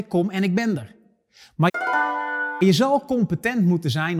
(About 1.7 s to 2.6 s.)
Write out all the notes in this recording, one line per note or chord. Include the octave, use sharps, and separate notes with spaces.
F5
F#5
B4
D4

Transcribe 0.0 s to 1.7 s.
ik kom en ik ben er. Maar